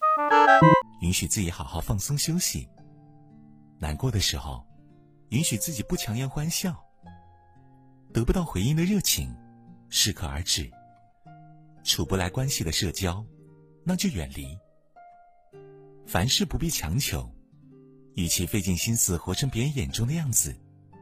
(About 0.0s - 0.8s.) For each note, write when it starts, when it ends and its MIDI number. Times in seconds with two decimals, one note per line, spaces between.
0.02 0.14 75
0.17 0.30 62
0.31 0.45 62
0.31 0.44 69
0.31 0.45 70
0.31 0.55 80
0.47 0.57 61
0.47 0.57 76
0.47 0.56 79
0.62 0.73 51
0.62 0.73 52
0.62 0.77 72
0.62 0.77 83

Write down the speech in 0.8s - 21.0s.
允许自己好好放松休息；难过的时候，允许自己不强颜欢笑。得不到回应的热情，适可而止；处不来关系的社交，那就远离。凡事不必强求，与其费尽心思活成别人眼中的样子，